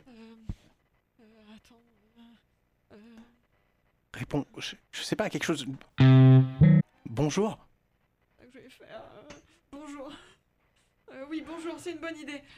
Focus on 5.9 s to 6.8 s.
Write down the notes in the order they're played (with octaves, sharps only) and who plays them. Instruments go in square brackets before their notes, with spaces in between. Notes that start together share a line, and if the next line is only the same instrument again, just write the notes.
[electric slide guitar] C3
[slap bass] D#3 F#3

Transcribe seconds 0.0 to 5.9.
euh, euh, attends. euh, Réponds, je, je sais pas, quelque chose.